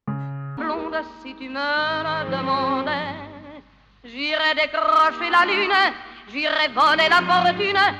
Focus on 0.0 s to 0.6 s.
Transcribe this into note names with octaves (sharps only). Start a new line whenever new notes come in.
C#3